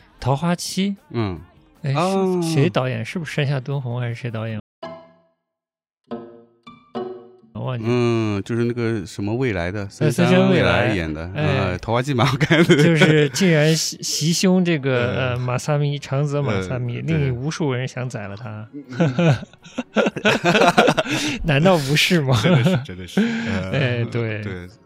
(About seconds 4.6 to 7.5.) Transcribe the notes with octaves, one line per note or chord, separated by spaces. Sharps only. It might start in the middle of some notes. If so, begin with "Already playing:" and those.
E4 G#5 C6
A#2
D6
A#2 F#4